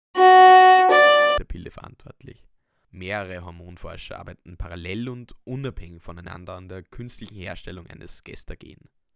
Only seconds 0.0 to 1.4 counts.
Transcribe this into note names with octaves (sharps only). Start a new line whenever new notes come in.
F#4
D5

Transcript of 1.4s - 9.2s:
der Pille verantwortlich. Mehrere Hormonforscher arbeiten parallel und unabhängig voneinander an der künstlichen Herstellung eines Gestagen.